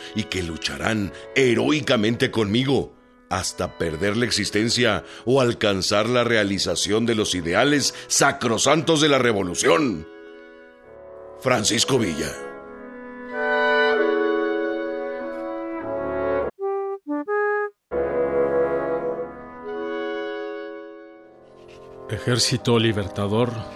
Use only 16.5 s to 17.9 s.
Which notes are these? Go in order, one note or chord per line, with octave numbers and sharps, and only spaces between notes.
G4
D4
G#4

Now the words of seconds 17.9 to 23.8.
Ejército Libertador